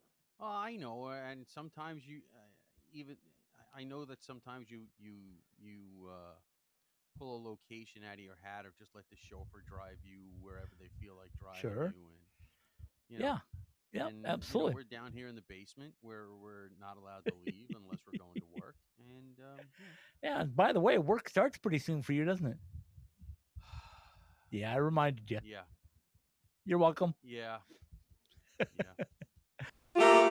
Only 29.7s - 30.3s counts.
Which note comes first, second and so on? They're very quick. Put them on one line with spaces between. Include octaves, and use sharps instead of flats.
F4 G4 A3 A#3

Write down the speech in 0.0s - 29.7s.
Oh, I know, and sometimes you uh, even I- know that sometimes you you you uh, pull a location out of your hat or just let the chauffeur drive you wherever they feel like driving Sure. you. And you know, Yeah. Yeah, and, you know, absolutely. we're down here in the basement where we're not allowed to leave unless we're going to work. And um, yeah. Yeah, and by the way, work starts pretty soon for you, doesn't it? Yeah, I reminded you. yeah, You're welcome. yeah, yeah.